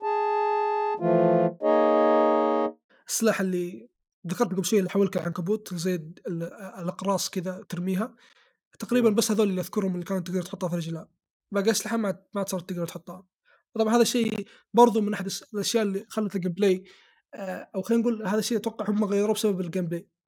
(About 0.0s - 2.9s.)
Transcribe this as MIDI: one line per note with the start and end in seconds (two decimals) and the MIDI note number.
0.03 0.94 68
0.03 0.94 81
1.00 1.46 52
1.00 1.46 53
1.00 1.46 57
1.00 1.46 65
1.63 2.65 58
1.63 2.65 63
1.63 2.65 68
1.63 2.65 73
1.63 2.65 75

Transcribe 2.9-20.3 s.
السلاح اللي ذكرت قبل شوي اللي يحولك العنكبوت زي الد ال الأقراص كذا ترميها، تقريبًا بس هذول اللي أذكرهم اللي كانت تقدر تحطها في رجلها، باقي الأسلحة ما ما صارت تقدر تحطها. طبعًا هذا الشيء برضه من أحد الس الأشياء اللي خلّت الgameplay آآ أو خلينا نقول هذا الشيء أتوقع هم غيّروه بسبب الgameplay